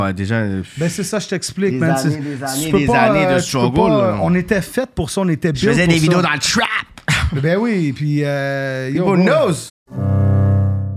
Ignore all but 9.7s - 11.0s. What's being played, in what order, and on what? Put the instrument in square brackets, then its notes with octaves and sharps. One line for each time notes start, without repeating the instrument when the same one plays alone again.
[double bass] G2 C3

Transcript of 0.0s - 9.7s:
Ah ouais, déjà. euh, Ben c'est ça, je t'explique, man. années, C'est- des tu années, peux des pas, années de euh, struggle, pas, là. euh, On était fait pour ça, on était Je built faisais des ça. vidéos dans le trap. Ben oui, puis... Euh, yo, People bro, knows.